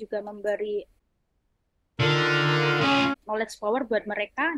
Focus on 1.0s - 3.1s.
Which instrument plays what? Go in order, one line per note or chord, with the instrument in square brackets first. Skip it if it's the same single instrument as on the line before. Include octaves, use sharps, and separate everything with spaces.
[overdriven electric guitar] D3 [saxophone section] D#3 F4 A#4
[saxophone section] C#4 [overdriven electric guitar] F4 G#4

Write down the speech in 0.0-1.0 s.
juga memberi